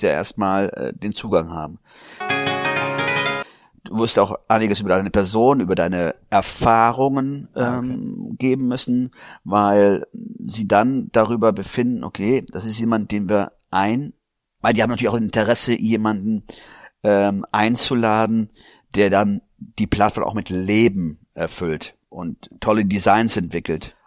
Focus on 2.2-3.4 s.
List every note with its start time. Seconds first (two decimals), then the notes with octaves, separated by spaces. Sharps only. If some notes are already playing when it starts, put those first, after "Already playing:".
Already playing: G#3 F#4
2.29 C#3 G#4
2.46 G#3 F#4
2.64 C#3 D#4
2.76 F4
2.82 C#3
2.98 G#3 A#4
3.07 B4
3.16 G#3 D#5
3.26 F5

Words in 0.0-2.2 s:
ja erstmal äh, den Zugang haben.